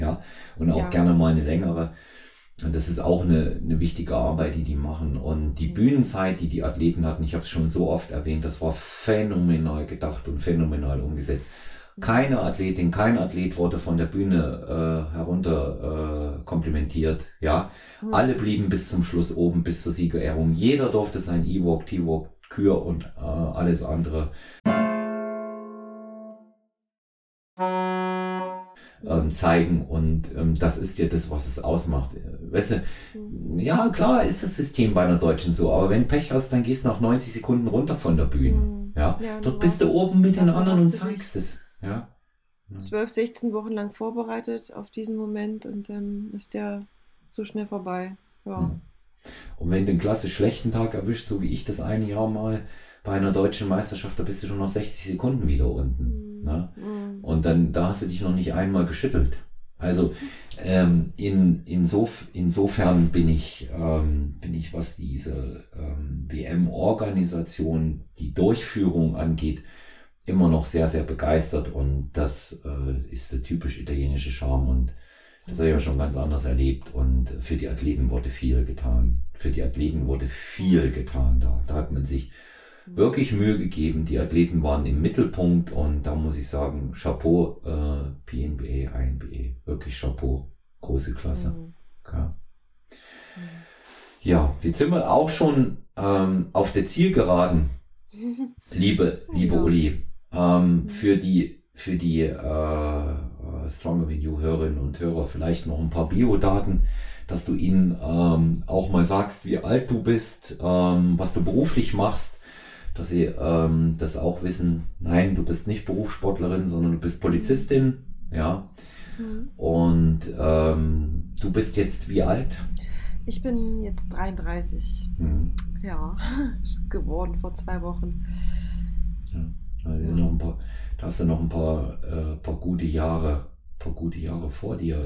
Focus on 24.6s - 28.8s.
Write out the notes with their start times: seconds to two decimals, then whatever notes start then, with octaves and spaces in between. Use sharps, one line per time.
24.65 A3 F4 G#4 C5 D#5 F5
27.59 F#3